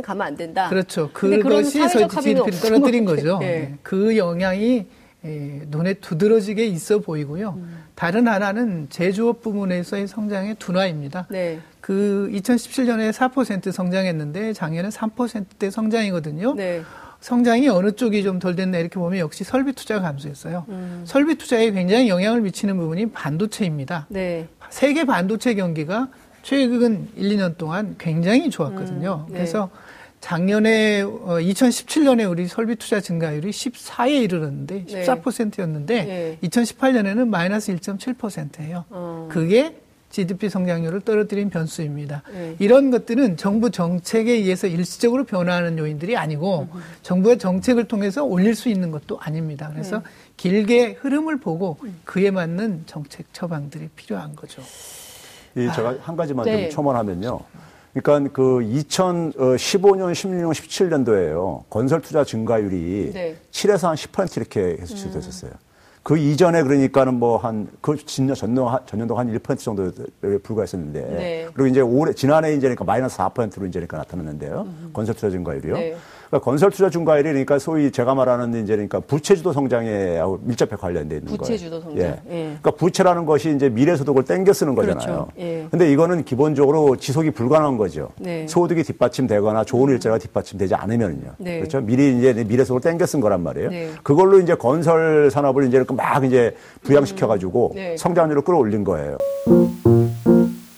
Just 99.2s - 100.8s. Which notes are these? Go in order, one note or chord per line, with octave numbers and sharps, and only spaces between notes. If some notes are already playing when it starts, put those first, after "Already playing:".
Already playing: C#5
F3 A#3
A#2
F3 A#3